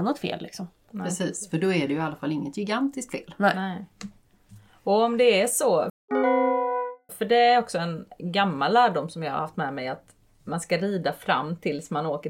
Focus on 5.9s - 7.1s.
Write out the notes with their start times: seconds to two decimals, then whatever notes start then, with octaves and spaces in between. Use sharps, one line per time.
6.11 C4 G#4 C5
6.24 B4 F#5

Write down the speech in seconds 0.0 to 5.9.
något fel liksom. Precis, för då är det ju i alla fall inget gigantiskt fel. Nej. Nej. Och om det är så,